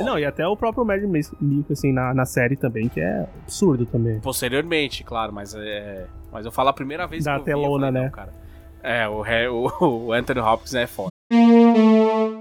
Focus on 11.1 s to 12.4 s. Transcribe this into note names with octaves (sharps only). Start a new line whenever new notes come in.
A#3
A3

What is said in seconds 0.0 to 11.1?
não, e até o próprio Mad Mikkelsen assim, na, na série também, que é absurdo também. Posteriormente, claro, mas é. Mas eu falo a primeira vez Da que eu vi, eu telona, falei, né? não, cara. É, o, o, o Anthony Hopkins é foda.